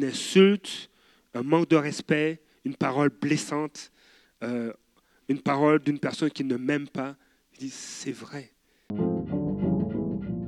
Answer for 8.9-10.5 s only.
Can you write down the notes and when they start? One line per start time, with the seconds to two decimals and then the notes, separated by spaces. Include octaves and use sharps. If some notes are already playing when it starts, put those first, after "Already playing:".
Already playing: G#2
8.99 F3 A3 C4
9.15 D#2
9.30 D3 F#3
9.46 G1
9.62 F2 C#3 E3 G3
9.78 A2
9.94 E3 G#3 B3 E4
10.10 C2
10.25 A#2 F3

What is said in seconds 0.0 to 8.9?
insulte, un manque de respect, une parole blessante, euh, une parole d'une personne qui ne m'aime pas, je dis c'est vrai.